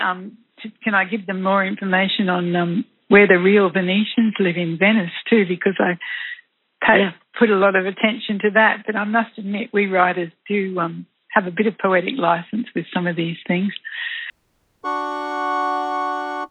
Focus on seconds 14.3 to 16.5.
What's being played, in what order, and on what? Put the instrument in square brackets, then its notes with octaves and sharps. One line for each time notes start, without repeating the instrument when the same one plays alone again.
[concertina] D4 F#4 F#5 C#6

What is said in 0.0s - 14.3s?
um, can I give them more information on um, where the real Venetians live in Venice too, because I pay, yeah. put a lot of attention to that. But I must admit, we writers do um, have a bit of poetic license with some of these things.